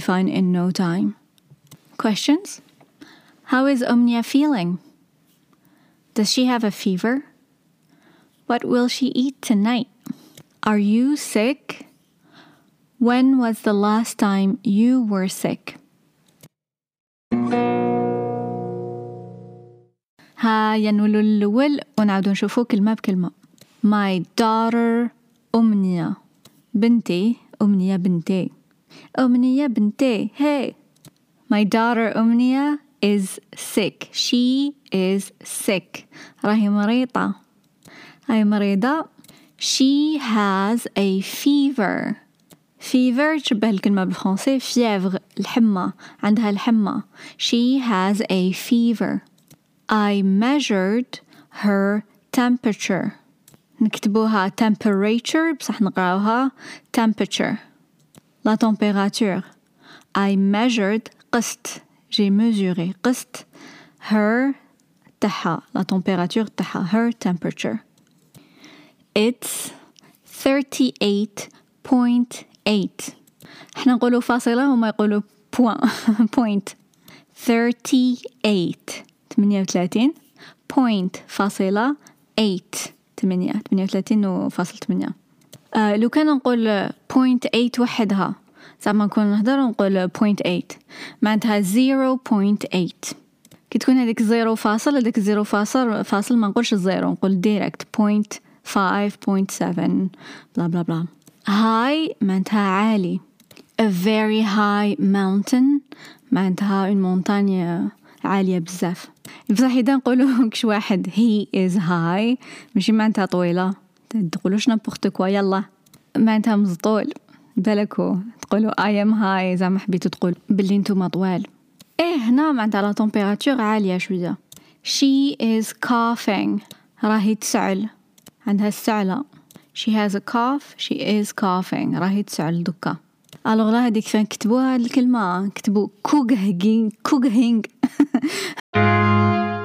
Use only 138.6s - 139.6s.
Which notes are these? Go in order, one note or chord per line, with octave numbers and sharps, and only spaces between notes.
G#2 F4 G#4